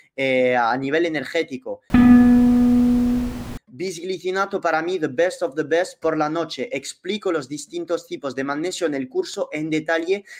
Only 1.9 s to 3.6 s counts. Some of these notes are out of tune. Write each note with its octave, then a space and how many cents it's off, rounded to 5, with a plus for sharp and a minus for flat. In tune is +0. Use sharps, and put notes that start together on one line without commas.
B3 -20